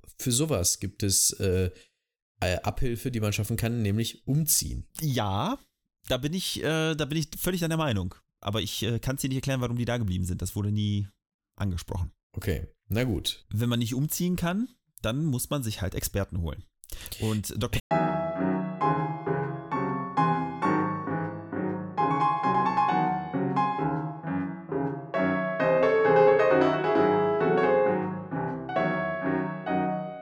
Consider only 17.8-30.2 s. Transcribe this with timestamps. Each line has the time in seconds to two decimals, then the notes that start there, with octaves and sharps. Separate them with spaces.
17.91 E2 D#3 F#3 E5 G#5
18.36 F#2 D#3 F#3
18.81 D#2 C#3 E3 G#5 C6
19.26 C#2 C#3 E3
19.72 C#2 C3 F#3 A5 C#6
20.17 E2 C3 E3 G#5 C6
20.62 G#2 D#3 F#3 A5 C#6
21.07 G#2 E3
21.52 G#2 D#3 F#3
21.98 D#2 C#3 E3 G#5 C6
22.11 C#6
22.20 G#5 C6
22.43 C2 C3 F#3 G#5 C6
22.54 G#5 C6
22.65 A5 C#6
22.77 G#5 C6
22.88 E2 D#3 F#3 F#5 A5
23.33 C#2 C3 F#3
23.56 G#5 C6
23.78 D#2 C#3 E3
24.23 F#2 E3
24.69 D#2 C#3 E3
25.14 F#2 D#3 F#3 C#5 E5
25.60 C2 C3 E3 C5 D#5
25.83 A4 C#5
26.05 C2 C3 E3 G#4 C5
26.16 G#4 C5
26.27 A4 C#5
26.39 C5 D#5
26.50 F#2 D#3 F#3 F#4
26.61 E4
26.73 F#4
26.84 E4 G#4
26.95 G#2 D#3 F#3 E4 G#4
27.40 E2 C3 F#3 F#4 A4
27.57 C#5
27.63 G#4 C5
27.86 G#2 D#3 F#3
28.31 C2 C3 E3
28.69 F#5
28.76 E2 D#3 F#3 C#5 E5
29.21 F#2 D#3 F#3
29.66 F#2 D#3 F#3 D#5 F#5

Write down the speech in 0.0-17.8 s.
für sowas gibt es äh, äh, Abhilfe, die man schaffen kann, nämlich umziehen. Ja, da bin ich, äh, da bin ich völlig deiner Meinung. Aber ich äh, kann es dir nicht erklären, warum die da geblieben sind. Das wurde nie angesprochen. Okay, na gut. wenn man nicht umziehen kann, dann muss man sich halt Experten holen. Und Dr.